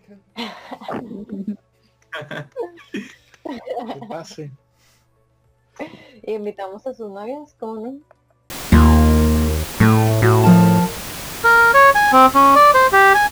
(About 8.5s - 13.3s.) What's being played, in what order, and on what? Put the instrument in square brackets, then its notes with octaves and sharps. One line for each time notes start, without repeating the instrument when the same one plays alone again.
[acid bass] D#2 [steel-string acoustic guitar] A#3 F4
[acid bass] A2 [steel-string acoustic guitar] A3
[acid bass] A2 [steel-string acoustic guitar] F#4
[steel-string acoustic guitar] F3 A#4 A5
[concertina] A#4
C#5
G#5
C4
C#4
D5
C5
G4
G#5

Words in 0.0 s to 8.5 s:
eh. Que pase. Y invitamos a sus novias, ¿cómo no?